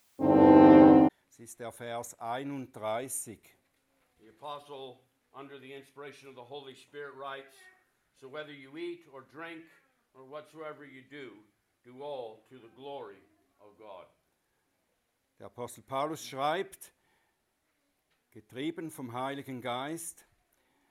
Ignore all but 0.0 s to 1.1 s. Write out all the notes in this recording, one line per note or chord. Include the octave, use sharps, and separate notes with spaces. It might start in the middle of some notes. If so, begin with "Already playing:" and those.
E2 G2 D3 E3 C4 D#4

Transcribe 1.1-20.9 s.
Es ist der Vers 31. The apostle, under the inspiration of the Holy Spirit, writes, So whether you eat or drink or whatsoever you do, do all to the glory of God. Der Apostel Paulus schreibt, getrieben vom Heiligen Geist,